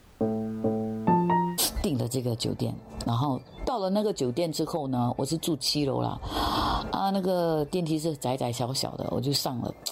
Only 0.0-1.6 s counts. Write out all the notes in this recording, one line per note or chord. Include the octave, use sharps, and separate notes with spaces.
A2
A2
F3 A5
A#5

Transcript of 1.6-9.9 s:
订了这个酒店。然后到了那个酒店之后呢，我是住七楼啦，啊，那个电梯是窄窄小小的，我就上了，